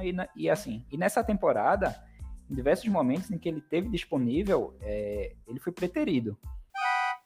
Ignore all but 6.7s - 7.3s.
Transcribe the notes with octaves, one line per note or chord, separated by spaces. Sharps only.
F#5 G5 B5 D#6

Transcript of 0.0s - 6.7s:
E, e assim, e nessa temporada, em diversos momentos em que ele teve disponível, é, ele foi preterido.